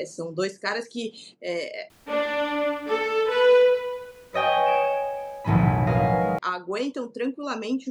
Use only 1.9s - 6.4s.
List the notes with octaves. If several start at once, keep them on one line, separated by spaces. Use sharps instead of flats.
D4
A4
B4
B4 C#5 D#5 G5 G#5
G#6 C#7 D7 E7
F1 B1 A2 D#3 C#4 B5
F#4 A#4 B4 D#5 F5 G#5
G#3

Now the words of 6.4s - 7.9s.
aguentam tranquilamente